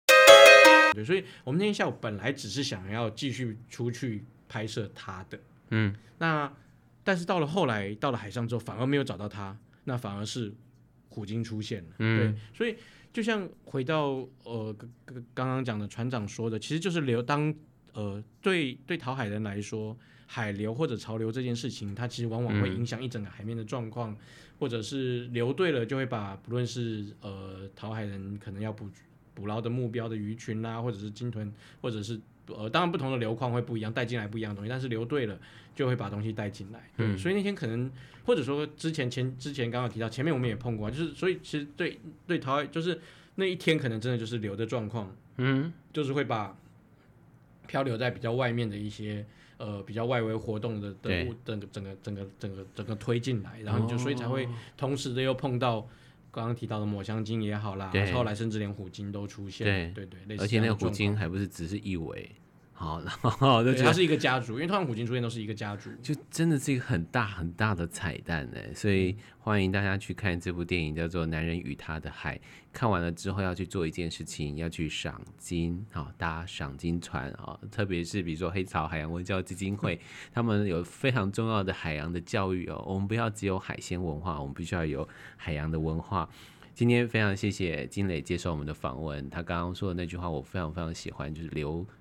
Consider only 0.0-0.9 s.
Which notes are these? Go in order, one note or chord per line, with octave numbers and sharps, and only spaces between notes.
C5 D#5
G#4 C#5 E5
C5 D#5
D#4 C5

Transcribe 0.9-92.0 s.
对，所以我们那天下午本来只是想要继续出去。拍摄他的，嗯，那但是到了后来，到了海上之后，反而没有找到他，那反而是虎鲸出现了，嗯，对，所以就像回到呃刚刚讲的船长说的，其实就是流当呃对对讨海人来说，海流或者潮流这件事情，它其实往往会影响一整个海面的状况，嗯，或者是流对了，就会把不论是呃讨海人可能要捕捕捞的目标的鱼群啦，或者是鲸豚，或者是。呃，当然不同的流况会不一样，带进来不一样的东西，但是流对了就会把东西带进来。对，嗯、所以那天可能或者说之前前之前刚刚提到前面我们也碰过，就是所以其实对对淘海就是那一天可能真的就是流的状况，嗯，就是会把漂流在比较外面的一些呃比较外围活动的的物整个整个整个整个整个推进来，然后你就所以才会同时的又碰到。刚刚提到的抹香鲸也好啦，后来甚至连虎鲸都出现，对。对对，而且那个虎鲸还不是只是一尾。好，然后就它是一个家族，因为通常古今出现都是一个家族，就真的是一个很大很大的彩蛋呢。所以欢迎大家去看这部电影，叫做《男人与他的海》。看完了之后要去做一件事情，要去赏金，好搭赏金船啊！特别是比如说黑潮海洋文教基金会，他们有非常重要的海洋的教育哦。我们不要只有海鲜文化，我们必须要有海洋的文化。今天非常谢谢金磊接受我们的访问，他刚刚说的那句话我非常非常喜欢，就是留